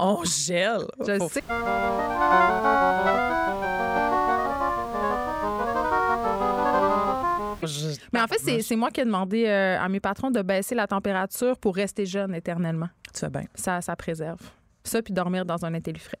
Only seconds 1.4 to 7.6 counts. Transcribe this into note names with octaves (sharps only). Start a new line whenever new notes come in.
A#3 F5
G3 F5
A#3
D4 D#5
G5
F4
F#5
F#3 F#5
F5
A3 F#5
C#4 F#5
F#3
G3
E5
B3 F5
E4 F#5
G3
F#3 G5
A#3
D4
F#4
A#3 F#5
D#5
C#4
D5
F4 D5
A#3
G#3 D5
C#5
B3 D5
D#4
G#3
A#3 B4
C#5
D#4 C5
B4
F#4 A#4
A#3
G3 A4
B3 G#4
D4 B4
C#5
G3 C5
G4
G#3 G#4
C4
F4
G#3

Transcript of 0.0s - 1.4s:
On gèle. Je Faut- sais.